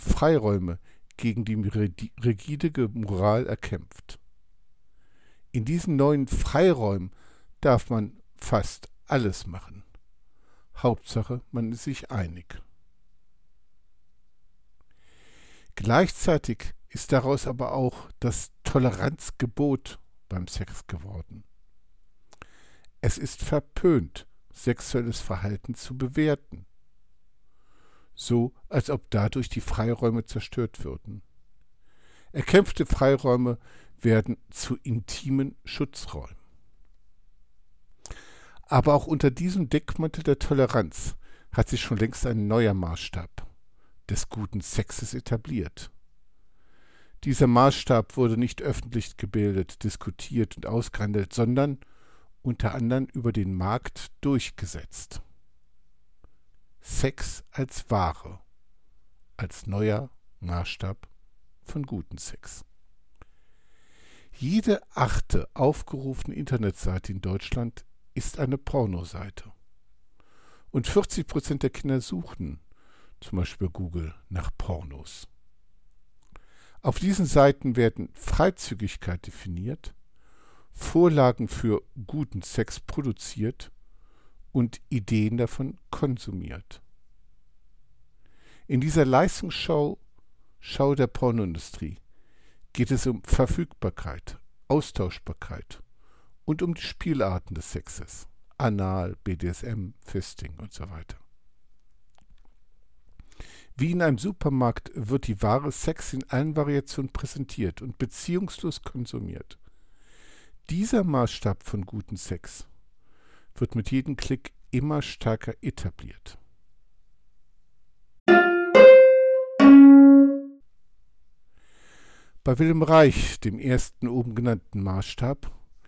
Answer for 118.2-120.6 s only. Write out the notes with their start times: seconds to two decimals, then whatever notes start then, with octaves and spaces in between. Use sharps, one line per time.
118.28 F4
118.75 C5
119.60 C#4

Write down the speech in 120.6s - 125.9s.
Bei Wilhelm Reich, dem ersten oben genannten Maßstab,